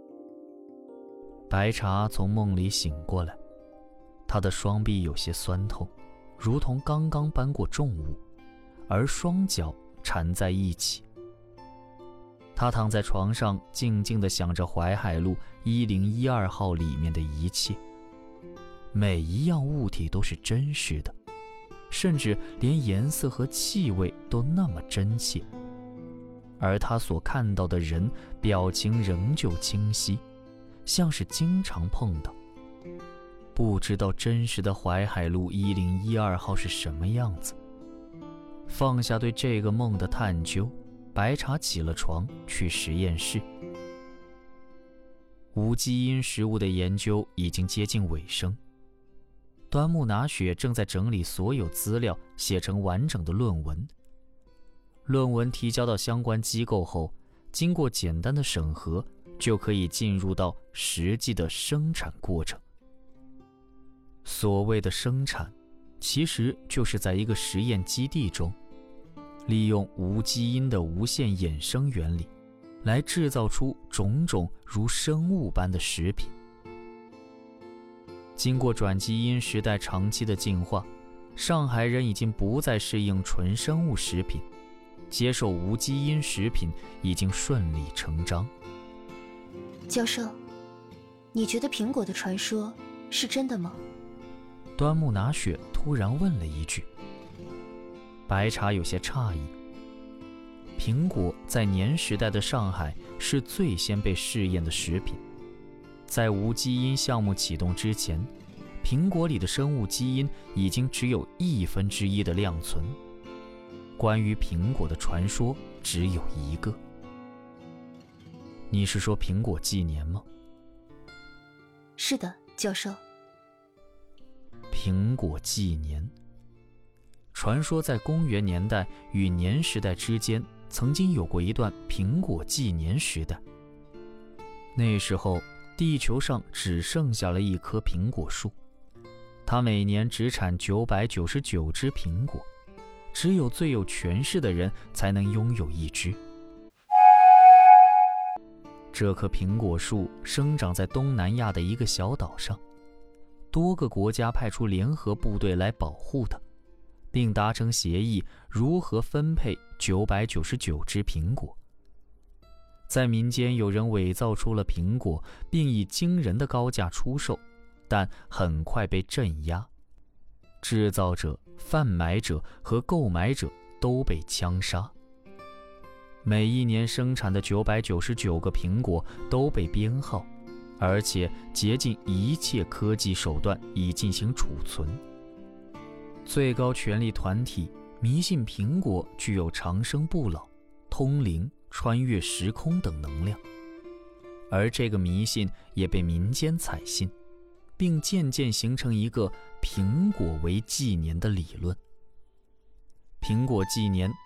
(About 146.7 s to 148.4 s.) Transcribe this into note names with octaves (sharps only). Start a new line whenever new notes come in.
F#5 G#5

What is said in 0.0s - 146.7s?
白茶从梦里醒过来，他的双臂有些酸痛。如同刚刚搬过重物，而双脚缠在一起。他躺在床上，静静地想着淮海路一零一二号里面的一切。每一样物体都是真实的，甚至连颜色和气味都那么真切。而他所看到的人，表情仍旧清晰，像是经常碰到。不知道真实的淮海路一零一二号是什么样子。放下对这个梦的探究，白茶起了床去实验室。无基因食物的研究已经接近尾声。端木拿雪正在整理所有资料，写成完整的论文。论文提交到相关机构后，经过简单的审核，就可以进入到实际的生产过程。所谓的生产，其实就是在一个实验基地中，利用无基因的无限衍生原理，来制造出种种如生物般的食品。经过转基因时代长期的进化，上海人已经不再适应纯生物食品，接受无基因食品已经顺理成章。教授，你觉得苹果的传说是真的吗？端木拿雪突然问了一句。白茶有些诧异。苹果在年时代的上海是最先被试验的食品，在无基因项目启动之前，苹果里的生物基因已经只有亿分之一的量存。关于苹果的传说只有一个。你是说苹果纪年吗？是的，教授。苹果纪年。传说在公元年代与年时代之间，曾经有过一段苹果纪年时代。那时候，地球上只剩下了一棵苹果树，它每年只产九百九十九只苹果，只有最有权势的人才能拥有一只。